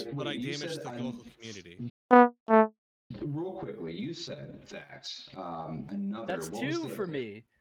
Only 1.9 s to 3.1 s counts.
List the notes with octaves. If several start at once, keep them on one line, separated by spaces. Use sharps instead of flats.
B3
A3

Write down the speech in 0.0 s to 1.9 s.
but I wait, you damaged the I'm- local community.